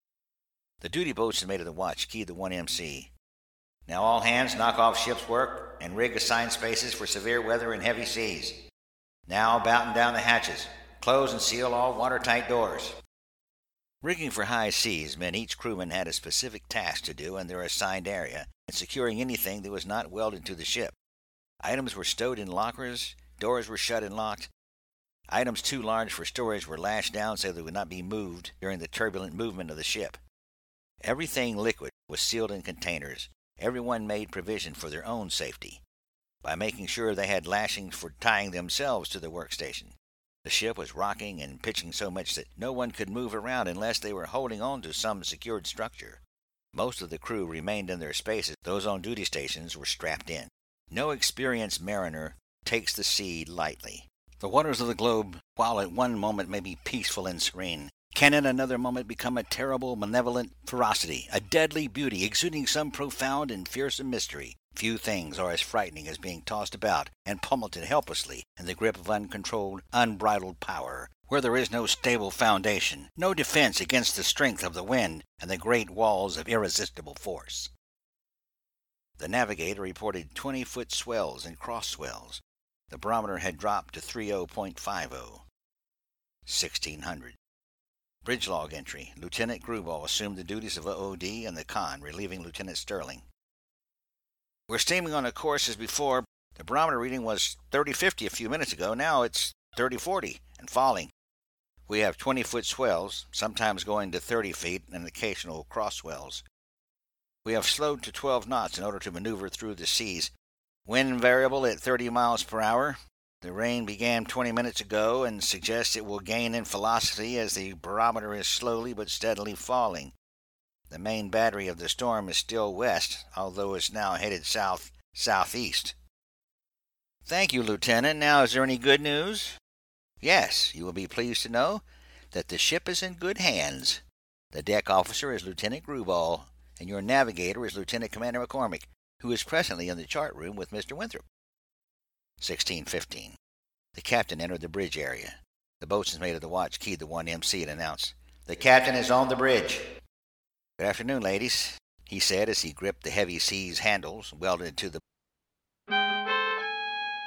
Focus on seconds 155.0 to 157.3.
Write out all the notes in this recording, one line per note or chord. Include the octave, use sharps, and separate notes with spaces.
G#3 G5
A4 C5
G#5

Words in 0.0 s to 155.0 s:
The duty boatswain mate of the watch keyed the 1MC. Now all hands knock off ship's work and rig assigned spaces for severe weather and heavy seas. Now batten down the hatches. Close and seal all watertight doors. Rigging for high seas meant each crewman had a specific task to do in their assigned area and securing anything that was not welded to the ship. Items were stowed in lockers, doors were shut and locked. Items too large for storage were lashed down so they would not be moved during the turbulent movement of the ship. Everything liquid was sealed in containers. Everyone made provision for their own safety by making sure they had lashings for tying themselves to the workstation. The ship was rocking and pitching so much that no one could move around unless they were holding on to some secured structure. Most of the crew remained in their spaces. Those on duty stations were strapped in. No experienced mariner takes the sea lightly. The waters of the globe, while at one moment may be peaceful and serene, can in another moment become a terrible, malevolent ferocity, a deadly beauty exuding some profound and fearsome mystery. Few things are as frightening as being tossed about and pummeled helplessly in the grip of uncontrolled, unbridled power, where there is no stable foundation, no defense against the strength of the wind and the great walls of irresistible force. The navigator reported 20 foot swells and cross swells. The barometer had dropped to 30.50. 1600. Bridge log entry. Lieutenant Gruball assumed the duties of OOD and the con, relieving Lieutenant Sterling. We're steaming on a course as before. The barometer reading was 3050 a few minutes ago. Now it's 3040 and falling. We have 20 foot swells, sometimes going to 30 feet, and occasional cross swells. We have slowed to 12 knots in order to maneuver through the seas. Wind variable at 30 miles per hour. The rain began 20 minutes ago and suggests it will gain in velocity as the barometer is slowly but steadily falling. The main battery of the storm is still west, although it's now headed south southeast. Thank you, Lieutenant. Now, is there any good news? Yes, you will be pleased to know that the ship is in good hands. The deck officer is Lieutenant Gruball, and your navigator is Lieutenant Commander McCormick, who is presently in the chart room with Mr. Winthrop. 1615. The captain entered the bridge area. The boatswain's mate of the watch keyed the 1MC and announced, The captain is on the bridge. Good afternoon, ladies, he said as he gripped the heavy sea's handles welded to the